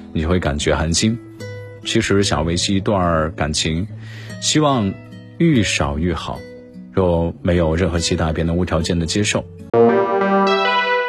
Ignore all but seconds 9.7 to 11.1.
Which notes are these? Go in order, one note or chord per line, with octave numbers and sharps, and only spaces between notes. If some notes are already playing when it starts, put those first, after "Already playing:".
A#2
G3
G3
E5
B4